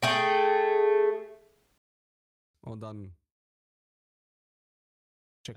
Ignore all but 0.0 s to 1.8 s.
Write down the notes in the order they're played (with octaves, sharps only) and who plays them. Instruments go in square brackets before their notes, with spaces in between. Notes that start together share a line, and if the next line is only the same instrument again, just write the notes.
[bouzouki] A3 G#4 G5